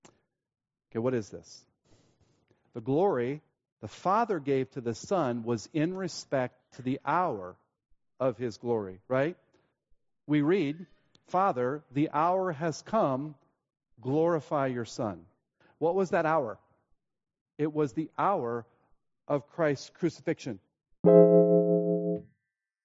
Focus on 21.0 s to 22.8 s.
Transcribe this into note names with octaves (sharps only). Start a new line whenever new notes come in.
F3 D#4 G#4 C5 E5